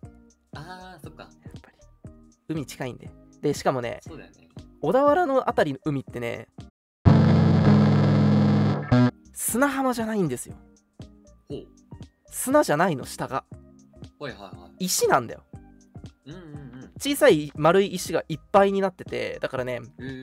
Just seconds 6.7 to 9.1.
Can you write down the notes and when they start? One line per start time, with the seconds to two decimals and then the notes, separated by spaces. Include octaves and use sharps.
7.06 G2 C#3 E3 A3
7.64 G#2 D3 G#3
8.92 B2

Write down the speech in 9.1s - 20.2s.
砂浜じゃないんですよ。ほう砂じゃないの、下が。はいはいは石なんだよ。いうんうんうん小さい丸い石がいっぱいになってて、だからね、